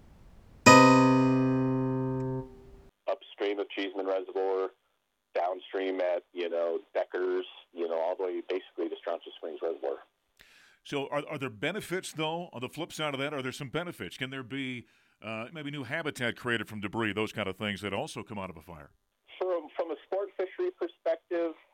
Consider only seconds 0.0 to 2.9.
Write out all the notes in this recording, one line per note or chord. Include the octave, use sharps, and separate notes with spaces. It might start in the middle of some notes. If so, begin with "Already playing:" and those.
C3 B4 D#5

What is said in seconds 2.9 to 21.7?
upstream of Cheesman Reservoir, downstream at you know Deckers, you know all the way basically to Strontia Springs Reservoir. So, are, are there benefits though? On the flip side of that, are there some benefits? Can there be uh, maybe new habitat created from debris, those kind of things that also come out of a fire? From from a sport fishery perspective,